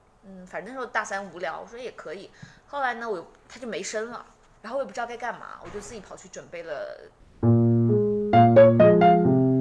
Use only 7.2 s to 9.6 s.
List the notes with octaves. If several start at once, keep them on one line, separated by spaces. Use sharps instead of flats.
A#2
G#3
A#2 F5
C#5
F3 G#3 D#5
F5
C3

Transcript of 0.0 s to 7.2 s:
嗯，反正那时候大三无聊，我说也可以。后来呢，我他就没声了，然后我也不知道该干嘛，我就自己跑去准备了